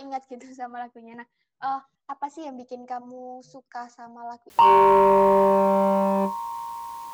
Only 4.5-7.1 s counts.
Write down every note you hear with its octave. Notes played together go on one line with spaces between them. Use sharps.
G3 A#5 C6 C#6